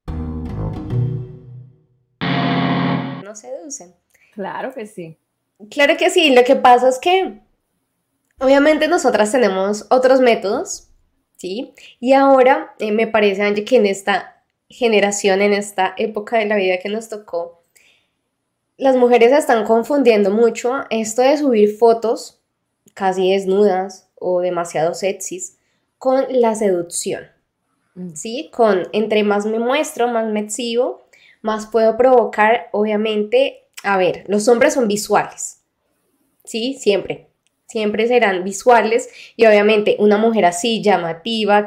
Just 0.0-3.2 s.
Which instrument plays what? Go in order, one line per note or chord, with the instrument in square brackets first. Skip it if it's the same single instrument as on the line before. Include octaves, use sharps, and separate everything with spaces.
[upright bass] D#2 B3
G#1 D#3
F#2 D#4
B2 D#3
[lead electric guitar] F2 C#3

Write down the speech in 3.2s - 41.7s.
no seducen. Claro que sí. Claro que sí, lo que pasa es que obviamente nosotras tenemos otros métodos, ¿sí? Y ahora eh, me parece, Angie, que en esta generación, en esta época de la vida que nos tocó, las mujeres están confundiendo mucho esto de subir fotos casi desnudas o demasiado sexys con la seducción. Mm. ¿Sí? Con entre más me muestro, más me exhibo, más puedo provocar, obviamente, a ver, los hombres son visuales. ¿Sí? Siempre. Siempre serán visuales y obviamente una mujer así llamativa,